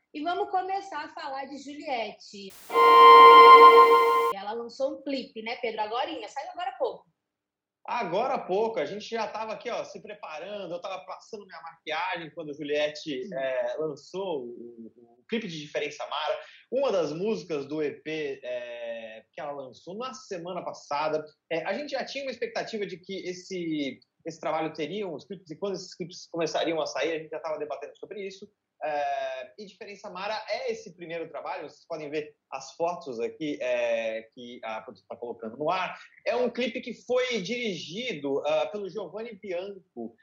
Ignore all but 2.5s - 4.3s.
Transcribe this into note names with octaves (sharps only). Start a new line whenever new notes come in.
A#4 C6